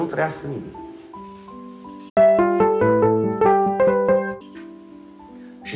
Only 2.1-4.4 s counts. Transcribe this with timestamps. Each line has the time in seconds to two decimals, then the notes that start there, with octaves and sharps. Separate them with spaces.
2.17 G3 E5
2.39 G3 F4
2.60 G3 A4
2.81 A2 B4
3.02 A2 A4
3.24 G3
3.41 A4
3.45 G3 G4
3.66 G3
3.80 C5
3.87 G3 B4
4.08 G3 C5